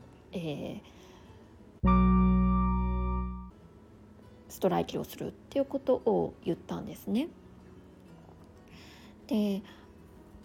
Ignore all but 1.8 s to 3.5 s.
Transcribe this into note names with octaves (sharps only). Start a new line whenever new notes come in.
B1 F#3 A#5 D6